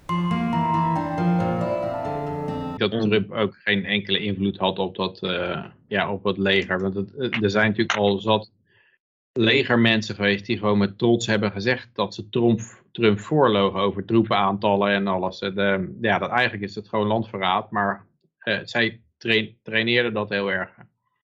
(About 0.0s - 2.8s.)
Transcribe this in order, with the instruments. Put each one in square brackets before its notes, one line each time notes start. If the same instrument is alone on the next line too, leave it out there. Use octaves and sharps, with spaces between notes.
[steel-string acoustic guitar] F3 [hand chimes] C6
[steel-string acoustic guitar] A#3 [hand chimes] C6
[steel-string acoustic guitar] E3 [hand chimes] A#5
[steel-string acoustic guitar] E3
[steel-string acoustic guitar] D4 [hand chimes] G5
[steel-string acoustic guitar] F3 [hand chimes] A#4
[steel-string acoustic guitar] A#2 [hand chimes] C5
[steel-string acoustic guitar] E4 [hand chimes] D5
[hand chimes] E5
[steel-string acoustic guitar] C4 [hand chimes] F5
[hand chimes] A5
[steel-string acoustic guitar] D3
F2
C4